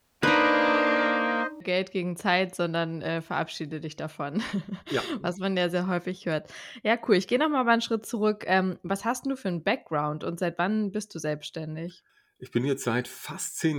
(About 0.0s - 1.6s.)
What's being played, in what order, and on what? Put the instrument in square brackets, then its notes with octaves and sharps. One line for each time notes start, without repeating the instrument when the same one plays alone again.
[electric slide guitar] A#3 [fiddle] D4 [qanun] D#4 B4 [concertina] C5 D#5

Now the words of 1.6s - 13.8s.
Geld gegen Zeit, sondern äh, verabschiede dich davon. Ja. Was man ja sehr häufig hört. Ja, cool. Ich gehe noch mal einen Schritt zurück. Ähm, was hast du für einen Background und seit wann bist du selbstständig? Ich bin jetzt seit fast zehn